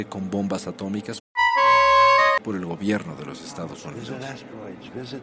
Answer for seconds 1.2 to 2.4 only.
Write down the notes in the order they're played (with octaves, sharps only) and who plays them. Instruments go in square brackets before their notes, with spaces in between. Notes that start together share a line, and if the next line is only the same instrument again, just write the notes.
[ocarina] A#5 [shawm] B5
[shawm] C#5 [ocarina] C6
[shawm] D#5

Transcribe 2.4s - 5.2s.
por el gobierno de los Estados Unidos.